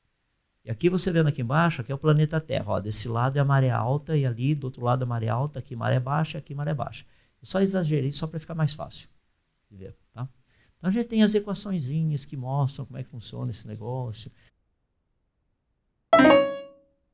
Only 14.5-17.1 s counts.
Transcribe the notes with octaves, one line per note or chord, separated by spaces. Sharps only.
E5
C4
D#4
C#5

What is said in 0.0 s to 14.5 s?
E aqui você vendo aqui embaixo, aqui é o planeta Terra, ó. Desse lado é a maré alta e ali do outro lado a maré alta, aqui maré baixa, aqui maré baixa. Eu só exagerei só para ficar mais fácil de ver, tá? Então a gente tem as equaçõezinhas que mostram como é que funciona esse negócio.